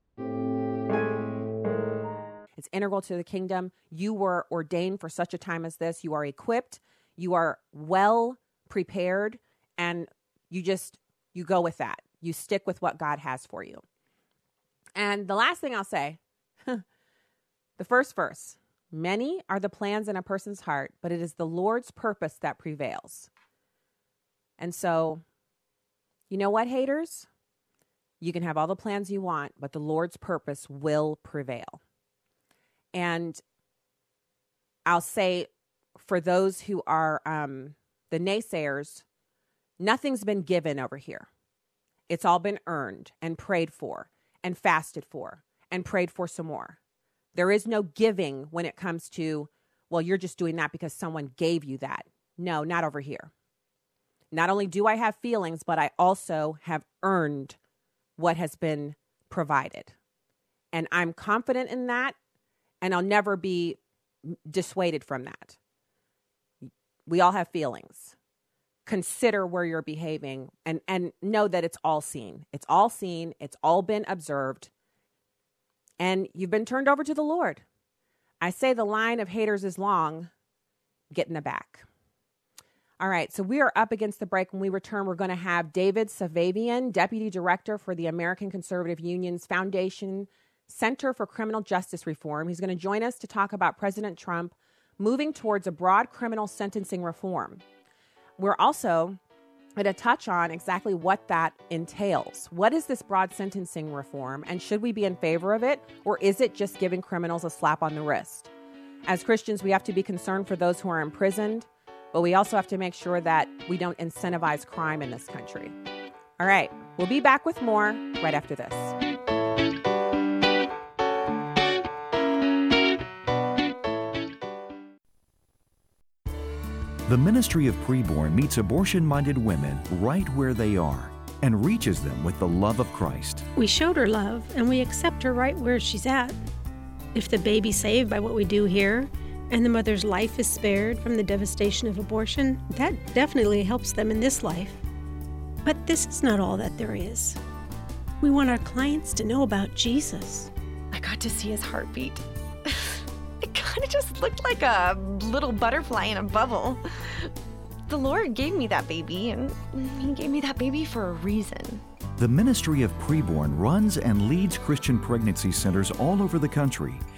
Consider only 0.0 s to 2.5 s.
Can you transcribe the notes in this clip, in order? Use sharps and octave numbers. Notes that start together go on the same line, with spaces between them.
A2 C4 G4
G#3 A3 G#5
D#3 G#3 A#4
A#5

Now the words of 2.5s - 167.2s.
It's integral to the kingdom. You were ordained for such a time as this. You are equipped. You are well prepared and you just you go with that. You stick with what God has for you. And the last thing I'll say, the first verse, many are the plans in a person's heart, but it is the Lord's purpose that prevails. And so, you know what, haters? You can have all the plans you want, but the Lord's purpose will prevail. And I'll say for those who are um, the naysayers, nothing's been given over here. It's all been earned and prayed for and fasted for and prayed for some more. There is no giving when it comes to, well, you're just doing that because someone gave you that. No, not over here. Not only do I have feelings, but I also have earned what has been provided. And I'm confident in that, and I'll never be dissuaded from that. We all have feelings. Consider where you're behaving and, and know that it's all seen. It's all seen, it's all been observed, and you've been turned over to the Lord. I say the line of haters is long, get in the back. All right, so we are up against the break. When we return, we're going to have David Safavian, Deputy Director for the American Conservative Union's Foundation Center for Criminal Justice Reform. He's going to join us to talk about President Trump moving towards a broad criminal sentencing reform. We're also going to touch on exactly what that entails. What is this broad sentencing reform, and should we be in favor of it, or is it just giving criminals a slap on the wrist? As Christians, we have to be concerned for those who are imprisoned but we also have to make sure that we don't incentivize crime in this country. All right, we'll be back with more right after this. The Ministry of Preborn meets abortion minded women right where they are and reaches them with the love of Christ. We showed her love and we accept her right where she's at. If the baby's saved by what we do here and the mother's life is spared from the devastation of abortion, that definitely helps them in this life. But this is not all that there is. We want our clients to know about Jesus. I got to see his heartbeat. Just looked like a little butterfly in a bubble. The Lord gave me that baby, and He gave me that baby for a reason. The Ministry of Preborn runs and leads Christian pregnancy centers all over the country,